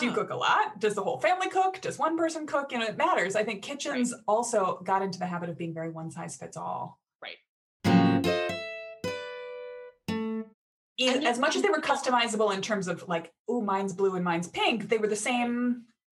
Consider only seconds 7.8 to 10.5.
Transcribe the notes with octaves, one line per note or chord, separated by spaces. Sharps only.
A2 C#3 F3 F#3 A#3 C4
F4 A4 C5 D#5
E5
B4 D5
A3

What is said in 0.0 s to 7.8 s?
Do you cook a lot? Does the whole family cook? Does one person cook? You know, it matters. I think kitchens right. also got into the habit of being very one size fits all. Right.